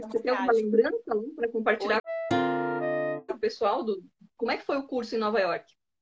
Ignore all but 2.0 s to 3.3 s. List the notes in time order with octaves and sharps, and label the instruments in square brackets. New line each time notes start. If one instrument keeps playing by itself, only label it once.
[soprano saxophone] E5
[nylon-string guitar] D3 C4 F4 [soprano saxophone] A#4
[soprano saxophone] D#5